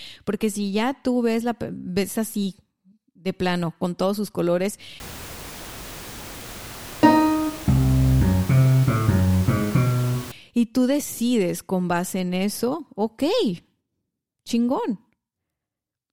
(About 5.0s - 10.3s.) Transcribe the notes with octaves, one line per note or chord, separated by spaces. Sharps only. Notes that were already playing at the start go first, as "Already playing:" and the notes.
D#4
C2
F#2
C3
A2
F#2
G#2
B2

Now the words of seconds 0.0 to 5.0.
Porque si ya tú ves, la, ves así de plano, con todos sus colores,